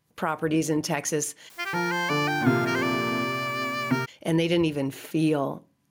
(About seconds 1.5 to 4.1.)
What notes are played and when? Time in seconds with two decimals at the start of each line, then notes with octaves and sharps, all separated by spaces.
1.58 F4
1.65 G4
1.73 F3 A#4
1.91 C5
2.09 D3 D5
2.28 G5
2.41 A#2
2.46 C3 F5
2.66 A#4
2.75 C5
2.82 D5
3.91 C3 A#4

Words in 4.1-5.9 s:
and they didn't even feel